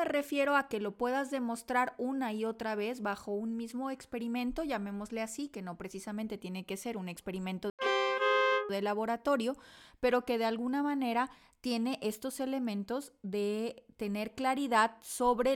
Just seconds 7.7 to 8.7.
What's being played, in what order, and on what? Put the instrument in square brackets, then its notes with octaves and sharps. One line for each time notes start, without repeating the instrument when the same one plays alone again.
[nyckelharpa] G4 [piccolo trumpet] C5
[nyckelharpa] G#4 [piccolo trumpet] C5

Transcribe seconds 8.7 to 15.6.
de laboratorio, pero que de alguna manera tiene estos elementos de tener claridad sobre